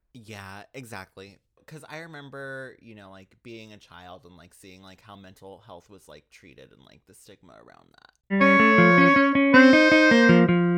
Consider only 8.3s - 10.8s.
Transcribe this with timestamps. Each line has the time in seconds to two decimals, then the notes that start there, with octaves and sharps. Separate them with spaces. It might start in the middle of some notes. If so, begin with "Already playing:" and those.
Already playing: G3
8.41 C#4 C#5
8.60 A3
8.78 F3
8.98 C#4
9.16 C#4
9.35 C#4
9.54 C4 C5
9.73 D#4
9.92 D#4
10.11 A#3
10.29 F3
10.49 F3